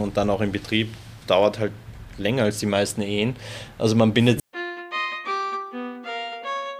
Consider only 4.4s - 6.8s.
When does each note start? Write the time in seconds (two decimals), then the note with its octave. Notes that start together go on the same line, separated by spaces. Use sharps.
4.53 F4
4.91 D#5 C6
5.25 G4 D6
5.71 B3
6.04 A#4 F5
6.43 C#5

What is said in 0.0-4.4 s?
und dann auch im Betrieb dauert halt länger als die meisten Ehen. Also man bindet